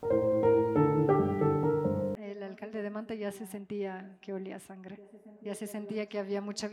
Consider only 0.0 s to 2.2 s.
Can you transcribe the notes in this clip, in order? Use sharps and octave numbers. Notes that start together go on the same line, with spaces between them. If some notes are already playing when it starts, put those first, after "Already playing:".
A#4
A2 C5
A2
A#4
A2
D3 A4
D3
G4
G2
D3 A4
D3 A#4
G2 C5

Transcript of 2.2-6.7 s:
el alcalde de Manta ya se sentía que olía sangre, ya se sentía que había mucha,